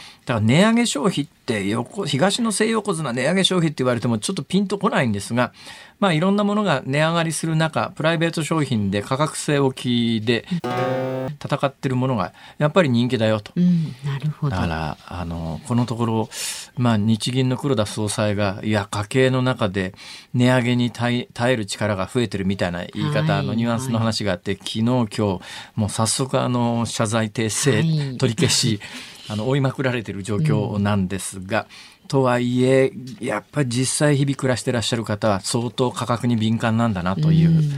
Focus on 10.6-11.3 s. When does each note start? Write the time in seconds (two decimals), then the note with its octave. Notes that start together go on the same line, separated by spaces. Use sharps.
10.64 B2
10.71 F#3
10.77 C3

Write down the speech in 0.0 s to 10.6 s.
だから値上げ消費って横、東の西横綱値上げ消費って言われてもちょっとピンとこないんですが、まあいろんなものが値上がりする中、プライベート商品で価格据え置きで